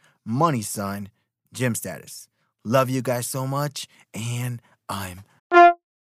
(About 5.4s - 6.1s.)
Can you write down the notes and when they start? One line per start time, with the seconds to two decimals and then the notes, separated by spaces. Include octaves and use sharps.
5.51 F4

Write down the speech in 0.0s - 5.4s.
money sign, gym status. Love you guys so much, and I'm